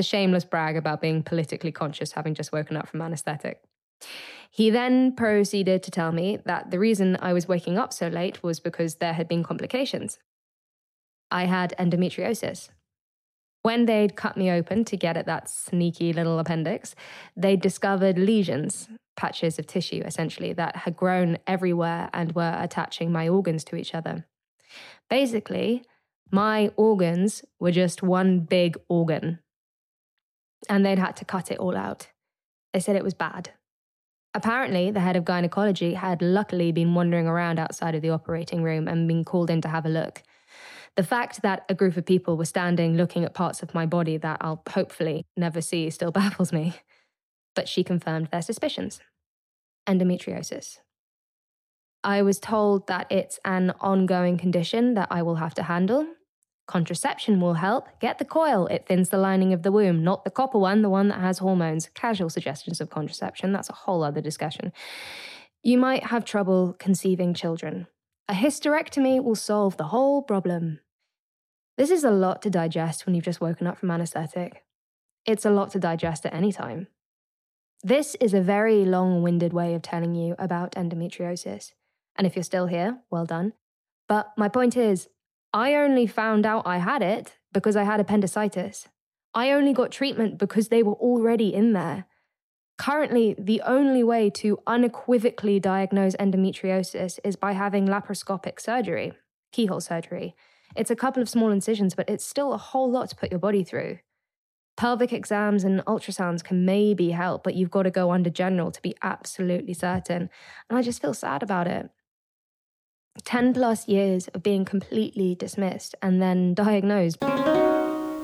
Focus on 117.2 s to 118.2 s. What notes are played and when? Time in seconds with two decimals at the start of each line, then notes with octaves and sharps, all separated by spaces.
117.22 C#4
117.27 C4
117.37 C#4
117.46 D#4
117.54 F#4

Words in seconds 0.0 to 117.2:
a shameless brag about being politically conscious, having just woken up from anesthetic. He then proceeded to tell me that the reason I was waking up so late was because there had been complications. I had endometriosis, when they'd cut me open to get at that sneaky little appendix, they discovered lesions, patches of tissue essentially, that had grown everywhere and were attaching my organs to each other. Basically, my organs were just one big organ, and they'd had to cut it all out. They said it was bad. Apparently, the head of gynecology had luckily been wandering around outside of the operating room and been called in to have a look. The fact that a group of people were standing looking at parts of my body that I'll hopefully never see still baffles me. But she confirmed their suspicions endometriosis. I was told that it's an ongoing condition that I will have to handle. Contraception will help. Get the coil, it thins the lining of the womb, not the copper one, the one that has hormones. Casual suggestions of contraception, that's a whole other discussion. You might have trouble conceiving children. A hysterectomy will solve the whole problem. This is a lot to digest when you've just woken up from anesthetic. It's a lot to digest at any time. This is a very long winded way of telling you about endometriosis. And if you're still here, well done. But my point is, I only found out I had it because I had appendicitis. I only got treatment because they were already in there. Currently, the only way to unequivocally diagnose endometriosis is by having laparoscopic surgery, keyhole surgery. It's a couple of small incisions, but it's still a whole lot to put your body through. Pelvic exams and ultrasounds can maybe help, but you've got to go under general to be absolutely certain. And I just feel sad about it. 10 plus years of being completely dismissed and then diagnosed